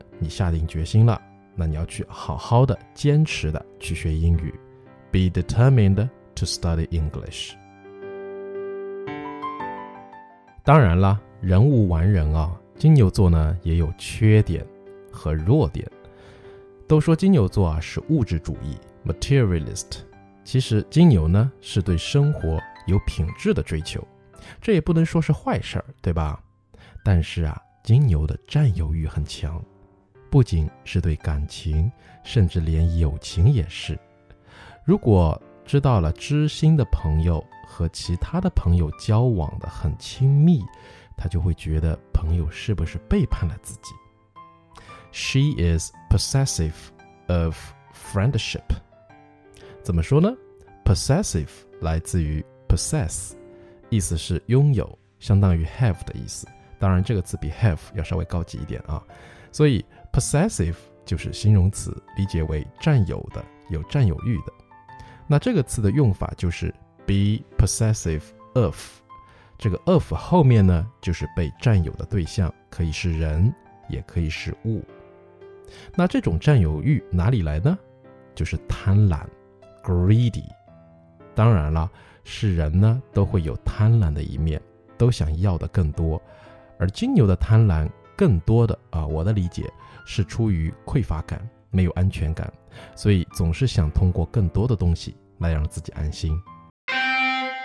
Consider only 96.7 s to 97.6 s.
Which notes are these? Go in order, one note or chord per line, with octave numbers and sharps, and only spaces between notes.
C5 G5